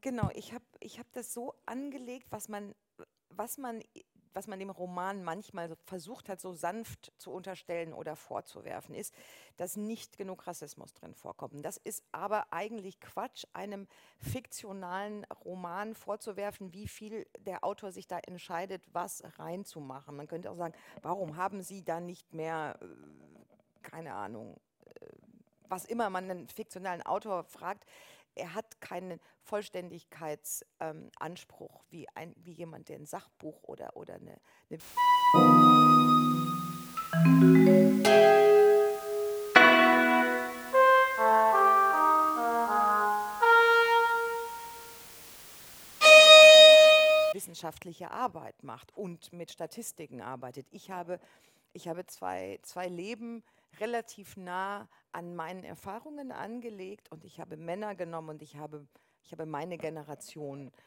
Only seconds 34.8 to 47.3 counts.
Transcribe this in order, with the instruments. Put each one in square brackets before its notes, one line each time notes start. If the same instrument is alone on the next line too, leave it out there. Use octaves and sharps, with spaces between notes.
[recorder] B5
[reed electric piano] D#3 F3 B3 [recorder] D#6
[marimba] E6
E3
C4
F#4
G#3
C#5
[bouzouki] G#4 E5 G5
[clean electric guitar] B3 E4 F#4
[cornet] C5
A3
G4
D#4
A#3
G#3
[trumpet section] A#4
[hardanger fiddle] D#5